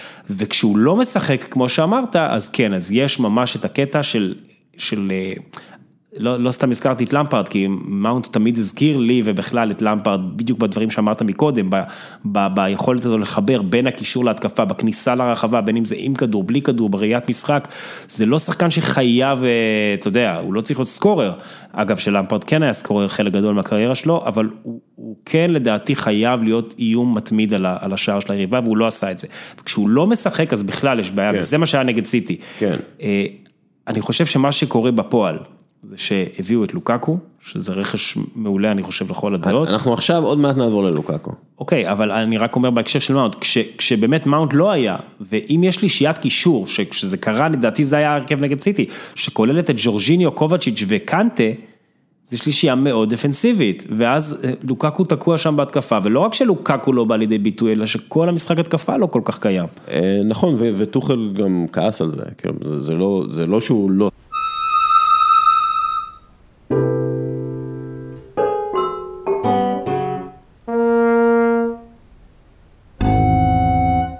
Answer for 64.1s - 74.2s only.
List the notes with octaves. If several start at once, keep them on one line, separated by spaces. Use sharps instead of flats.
D#6 E6
C3 E4 G4 A4 B4
G#4 A4 B4 C#5
F#4 C6 E6
G4 A5
G3 B3 C#4
C#3 F#3 F#4
A#3
G#1 E2 C4 F#5